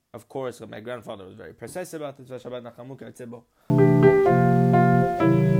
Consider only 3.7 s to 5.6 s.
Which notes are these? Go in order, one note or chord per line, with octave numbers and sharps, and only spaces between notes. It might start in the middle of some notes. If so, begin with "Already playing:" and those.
Already playing: C3 E3 A3 D4
G4
G4
C3 F3 A#3 F4
F4
C3 D#3 F#3 E4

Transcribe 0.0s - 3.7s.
of course, my grandfather was very precise about this. Shabbat